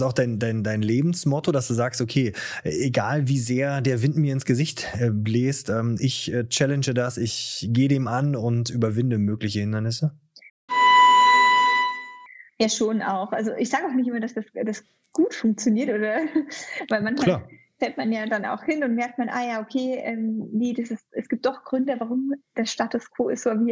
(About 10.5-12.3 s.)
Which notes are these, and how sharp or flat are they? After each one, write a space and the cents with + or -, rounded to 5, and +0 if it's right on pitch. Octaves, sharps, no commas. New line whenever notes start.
B5 +10